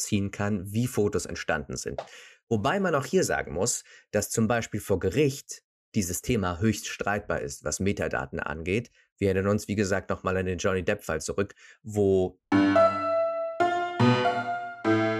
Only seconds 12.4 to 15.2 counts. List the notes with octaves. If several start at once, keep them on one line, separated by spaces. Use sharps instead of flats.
G2
E5
F4
B2
F5
A2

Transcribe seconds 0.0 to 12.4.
ziehen kann, wie Fotos entstanden sind. Wobei man auch hier sagen muss, dass zum Beispiel vor Gericht dieses Thema höchst streitbar ist, was Metadaten angeht. Wir erinnern uns, wie gesagt, nochmal an den Johnny Depp-Fall zurück, wo